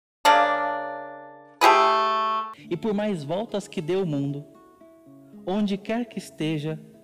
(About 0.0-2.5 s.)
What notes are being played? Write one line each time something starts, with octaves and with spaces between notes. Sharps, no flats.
C#3 A#3 D4
A3 G4 G#4 B4